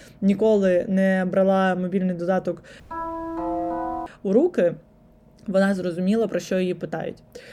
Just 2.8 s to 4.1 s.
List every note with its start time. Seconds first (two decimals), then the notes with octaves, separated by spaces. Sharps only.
2.91 E4
3.37 F3
3.70 B3